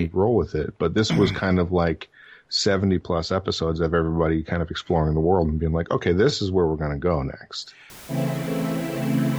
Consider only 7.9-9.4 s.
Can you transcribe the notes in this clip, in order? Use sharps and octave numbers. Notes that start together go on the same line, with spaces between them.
C#3 E3 A3 C4 E4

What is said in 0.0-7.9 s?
you roll with it. But this was kind of like 70 plus episodes of everybody kind of exploring the world and being like, okay, this is where we're going to go next.